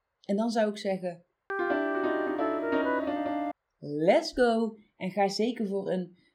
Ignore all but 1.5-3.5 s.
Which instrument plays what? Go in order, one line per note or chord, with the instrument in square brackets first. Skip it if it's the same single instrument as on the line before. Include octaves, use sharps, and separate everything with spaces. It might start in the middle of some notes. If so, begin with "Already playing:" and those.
Already playing: [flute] G4
[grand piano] F4
D4 E4
F#4
D#4 F4
D#4
[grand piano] D4 E4 [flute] A4
[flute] A#4
[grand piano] C#4 D#4
[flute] B4
E5
[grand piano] D4 [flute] F5
[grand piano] D#4
D4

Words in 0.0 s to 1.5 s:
En dan zou ik zeggen,